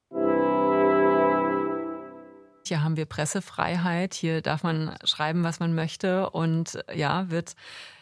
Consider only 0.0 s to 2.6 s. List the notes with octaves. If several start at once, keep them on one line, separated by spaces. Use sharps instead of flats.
G2 C3 E3 E4